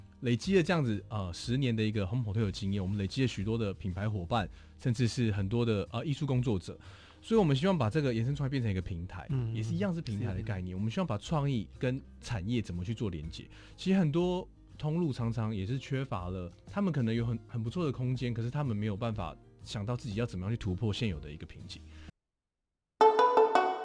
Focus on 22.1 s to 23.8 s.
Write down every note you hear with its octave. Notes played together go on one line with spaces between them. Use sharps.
A4
B4
A4
F#4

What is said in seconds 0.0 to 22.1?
累积了这样子呃十年的一个 Home Hotel 的经验，我们累积了许多的品牌伙伴，甚至是很多的呃艺术工作者。所以，我们希望把这个延伸出来变成一个平台，嗯，也是一样是平台的概念。我们希望把创意跟产业怎么去做连接。其实很多通路常常也是缺乏了，他们可能有很很不错的空间，可是他们没有办法想到自己要怎么样去突破现有的一个瓶颈。